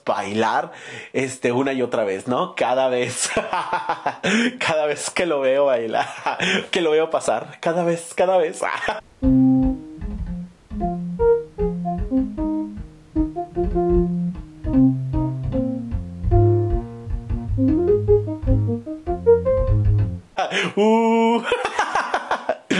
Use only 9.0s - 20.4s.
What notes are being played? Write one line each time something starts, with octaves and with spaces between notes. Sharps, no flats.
C3 C4
D#3
G#3
F3
D#3
F3
G#3
F3 F4
D#3 A#4
F3 G#4
F4
G#3
C4
G#3
G#3 D#4
D#3
D#3 D#4
F4
F3 F4
G#3
F3 F4
G#3
F3
D#3
A#2 D#4
C3 C4
C3 D#4
G#2
A#2 C4
F2
A#2
G#2 F4
A#2
A#2
A#2
G#2
C4
F2 D#4
F4
G#2 G#4
G#2 G#4
D#4
A#2
G#2 C4
A#3
D#4
F2 F4
A#4
G#2 C5
A#2
G#2
G#2
F2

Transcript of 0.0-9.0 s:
bailar este, una y otra vez, ¿no? Cada vez, cada vez que lo veo bailar, que lo veo pasar, cada vez, cada vez.